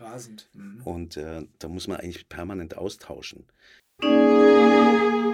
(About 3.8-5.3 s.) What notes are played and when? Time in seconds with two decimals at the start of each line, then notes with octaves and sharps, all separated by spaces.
4.02 A#3 C#4 D#4 G#4 D5